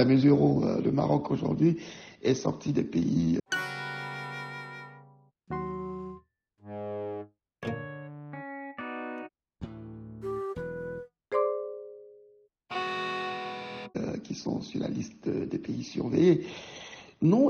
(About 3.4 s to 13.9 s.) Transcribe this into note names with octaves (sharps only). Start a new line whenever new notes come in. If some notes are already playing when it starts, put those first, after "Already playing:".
C#3 F#3 G3 B3 F#4 A#4 F#6
D#2 F#3 F#4 C6
G#2
G2 A#2 D3 A#3 C#5
C#4
B3 D#4 F#4 D5
D2 A2 E3
G4
E1 E3 F#3 B4
G#4 C5 D5 C6 D6
G#3 B3 F#4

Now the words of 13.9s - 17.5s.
euh, qui sont sur la liste des pays surveillés. Non,